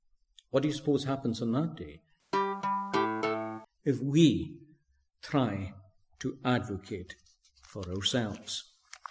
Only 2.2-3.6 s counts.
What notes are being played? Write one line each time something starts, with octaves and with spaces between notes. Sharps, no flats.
G3 G4
G3
A2 G4
A2 A4